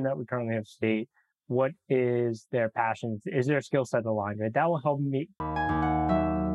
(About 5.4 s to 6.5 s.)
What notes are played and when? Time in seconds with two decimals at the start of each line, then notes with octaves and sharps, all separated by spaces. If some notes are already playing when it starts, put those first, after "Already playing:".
Already playing: D#2 B5
5.56 G#5
5.69 D#2
5.82 F#5
6.09 F#3 E5